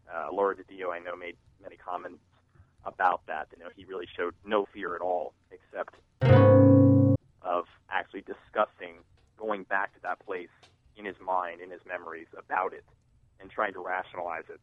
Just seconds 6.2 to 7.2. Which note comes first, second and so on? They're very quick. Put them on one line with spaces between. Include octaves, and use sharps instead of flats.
C3 A#3 G#2 B3 C#4